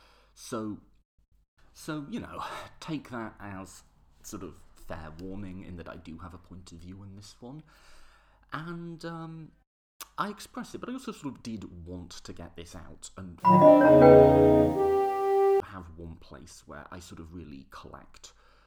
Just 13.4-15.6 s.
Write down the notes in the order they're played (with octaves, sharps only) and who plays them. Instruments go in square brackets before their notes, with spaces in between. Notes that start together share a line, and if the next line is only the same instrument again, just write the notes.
[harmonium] A#2 D#3 F#3 [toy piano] B5
[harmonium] C4 D4 [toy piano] D#5
[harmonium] E2 C#3 D#4 [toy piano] C#5 A#5
[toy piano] C#4 B4 G5
[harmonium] G4